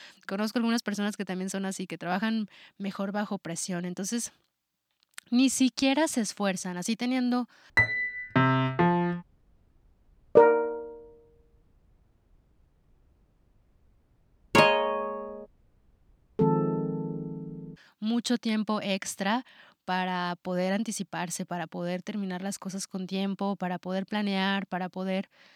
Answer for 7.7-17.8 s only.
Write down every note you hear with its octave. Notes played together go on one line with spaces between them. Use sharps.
B6
C3
F3
A#4 D5
G#3 A#3 A#4 C#5 D#5
D#3 F3 G#3 C4 G#4 A4